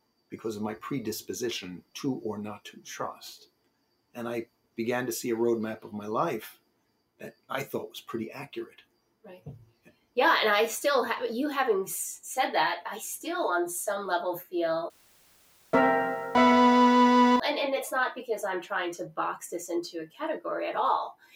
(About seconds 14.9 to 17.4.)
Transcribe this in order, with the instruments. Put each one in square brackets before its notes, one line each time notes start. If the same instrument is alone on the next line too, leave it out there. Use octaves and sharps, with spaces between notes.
[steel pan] C4 A#4 E5
[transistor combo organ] B3 [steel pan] E5 F#5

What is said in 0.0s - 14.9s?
because of my predisposition to or not to trust. And I began to see a roadmap of my life that I thought was pretty accurate. Right. Yeah, and I still have you having said that, I still on some level feel,